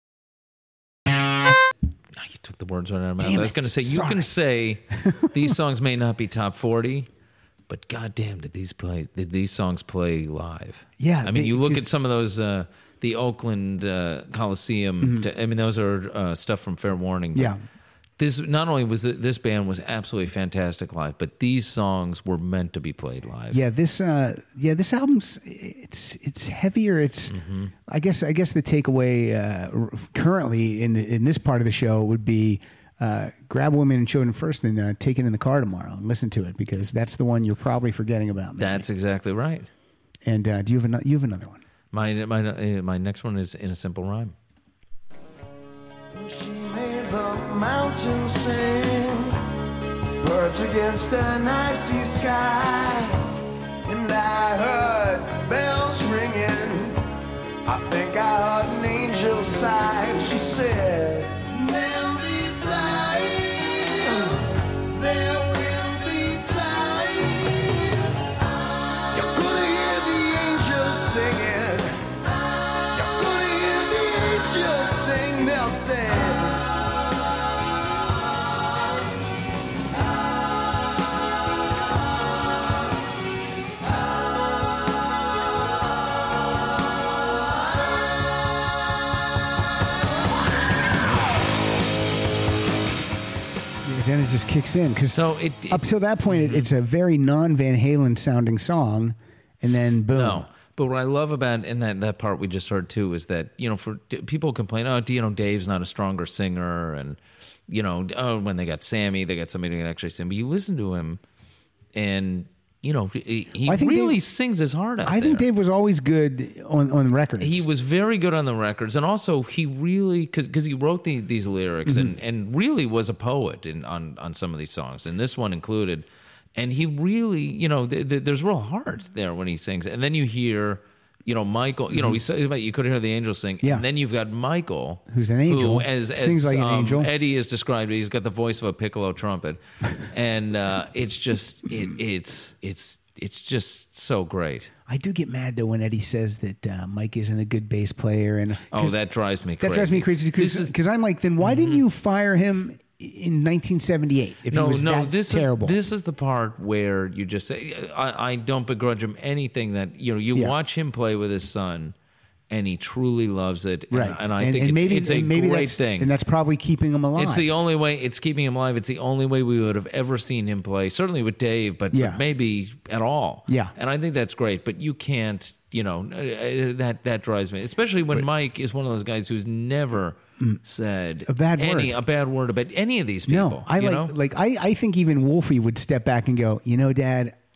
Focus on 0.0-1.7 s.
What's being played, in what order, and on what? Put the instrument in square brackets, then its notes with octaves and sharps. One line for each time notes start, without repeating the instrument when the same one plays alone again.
[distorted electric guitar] C#3
[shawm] C5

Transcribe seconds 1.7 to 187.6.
Oh, you took the words right out of my mouth I was going to say you Sorry. can say these songs may not be top 40 but goddamn did these play did these songs play live Yeah, I mean they- you look at some of those uh the Oakland uh, Coliseum. To, I mean, those are uh, stuff from Fair Warning. but Mm-hmm. Yeah. This not only was it, this band was absolutely fantastic live, but these songs were meant to be played live. Yeah, this uh yeah, this album's it's it's heavier. It's Mm-hmm. I guess I guess the takeaway uh, currently in in this part of the show would be uh, grab women and children first and uh, take it in the car tomorrow and listen to it because that's the one you're probably forgetting about. maybe. That's exactly right. and uh, do you have another? You have another one? My my uh, my next one is in a simple rhyme. Mountains sing, birds against an icy sky, and I heard bells ringing. I think I heard an angel sigh. She said, then it just kicks in because So it, up till that point it, it's a very non Van Halen sounding song, and then boom. No. But what I love about in that that part we just heard too is that you know for people complain oh do you know Dave's not a stronger singer and you know oh when they got Sammy they got somebody who can actually sing but you listen to him and you know he, think really Dave- sings his heart out I think there. Dave was always good on on records. he was very good on the records and also he really because he wrote the, these lyrics Mm-hmm. and, and really was a poet in, on, on some of these songs and this one included and he really you know th- th- there's real heart there when he sings and then you hear you know michael you know we said about you could hear the angels sing Mm-hmm. Yeah. and then you've got michael Who's an angel, who as, as sings like an um, angel. eddie is described he's got the voice of a piccolo trumpet and uh, it's just it, it's it's it's just so great. I do get mad though when Eddie says that uh, Mike isn't a good bass player, and Oh, that drives me that crazy. drives me crazy because I'm like, then why didn't you fire him in 1978 if no, he was no. that This terrible? is this is the part where you just say, I, I don't begrudge him anything that you know. You Yeah. watch him play with his son, and he truly loves it. And- right, and, I think it's, maybe it's a and maybe great that's, thing. and that's probably keeping him alive. It's the only way. It's keeping him alive. It's the only way we would have ever seen him play. Certainly with Dave, but, but maybe at all. Yeah. and I think that's great. But you can't. You know uh, that that drives me, especially when Mike is one of those guys who's never said Mm. A bad any word. a bad word about any of these people. No, I like know? like I, I think even Wolfie would step back and go, you know, Dad,